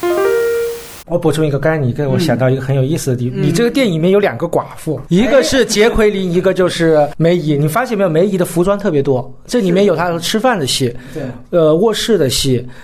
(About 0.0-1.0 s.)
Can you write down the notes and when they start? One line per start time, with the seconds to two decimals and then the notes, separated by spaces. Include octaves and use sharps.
0.03 F4
0.10 D#5
0.17 G4
0.25 A#4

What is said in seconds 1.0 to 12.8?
我补充一个，刚才你跟我想到一个很有意思的地方，你这个电影里面有两个寡妇，一个是杰奎琳，一个就是梅姨。你发现没有？梅姨的服装特别多，这里面有她吃饭的戏，对，呃，卧室的戏。